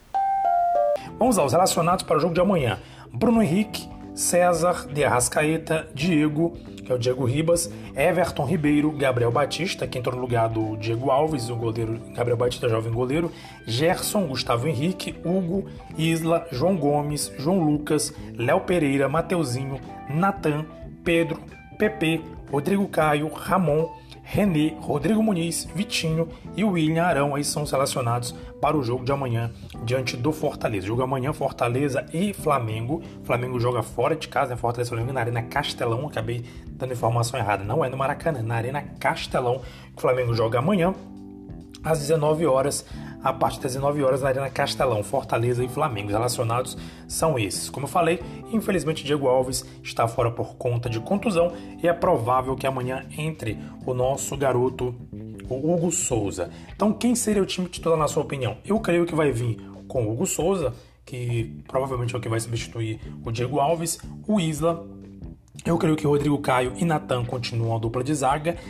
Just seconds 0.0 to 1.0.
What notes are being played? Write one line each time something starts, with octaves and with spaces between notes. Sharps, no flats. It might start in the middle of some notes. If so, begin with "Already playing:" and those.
G5
F5
D5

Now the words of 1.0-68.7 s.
Vamos aos relacionados para o jogo de amanhã. Bruno Henrique, César de Arrascaeta, Diego, que é o Diego Ribas, Everton Ribeiro, Gabriel Batista, que entrou no lugar do Diego Alves, o goleiro Gabriel Batista, jovem goleiro, Gerson, Gustavo Henrique, Hugo, Isla, João Gomes, João Lucas, Léo Pereira, Mateuzinho, Natan, Pedro, Pepe, Rodrigo Caio, Ramon, René, Rodrigo Muniz, Vitinho e William Arão aí são selecionados para o jogo de amanhã diante do Fortaleza. Jogo amanhã Fortaleza e Flamengo. Flamengo joga fora de casa, né? Fortaleza Flamengo na Arena Castelão. Acabei dando informação errada. Não é no Maracanã, é na Arena Castelão. O Flamengo joga amanhã às 19 horas a partir das 19 horas na Arena Castelão, Fortaleza e Flamengo. Os relacionados são esses. Como eu falei, infelizmente Diego Alves está fora por conta de contusão e é provável que amanhã entre o nosso garoto, o Hugo Souza. Então, quem seria o time titular na sua opinião? Eu creio que vai vir com o Hugo Souza, que provavelmente é o que vai substituir o Diego Alves, o Isla eu creio que Rodrigo Caio e Natan continuam a dupla de zaga.